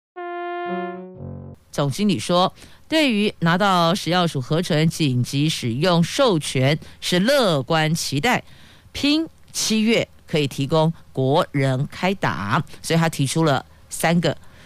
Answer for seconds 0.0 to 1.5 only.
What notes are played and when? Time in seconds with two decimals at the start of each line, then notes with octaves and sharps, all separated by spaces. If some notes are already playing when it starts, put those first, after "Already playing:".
0.17 F4
0.67 F#3
1.16 F#1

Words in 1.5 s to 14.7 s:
总经理说。对于拿到食药署合成紧急使用授权是乐观期待，拼七月可以提供国人开打，所以他提出了三个